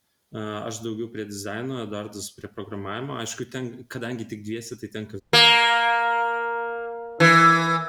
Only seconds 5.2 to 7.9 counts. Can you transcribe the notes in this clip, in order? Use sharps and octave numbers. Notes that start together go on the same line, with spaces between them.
A#3
E3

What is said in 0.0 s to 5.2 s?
Aš daugiau prie dizaino, Eduardas prie programavimo. Aišku, ten, kadangi tik dviesi, tai tenka